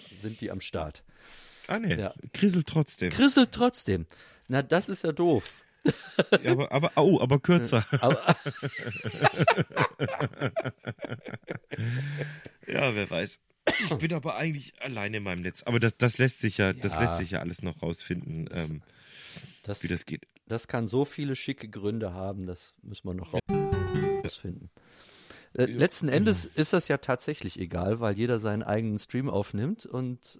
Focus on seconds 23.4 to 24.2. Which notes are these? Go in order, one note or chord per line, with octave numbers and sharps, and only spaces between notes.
D3 G3 G4
F#2 F#4
F#4
D3 G3
G4